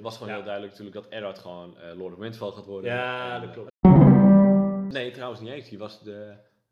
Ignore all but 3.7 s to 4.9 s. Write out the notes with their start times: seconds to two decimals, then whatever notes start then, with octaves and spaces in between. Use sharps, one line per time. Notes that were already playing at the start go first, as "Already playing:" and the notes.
3.85 F#3
3.90 C#3
3.96 E3
4.01 B3
4.07 G3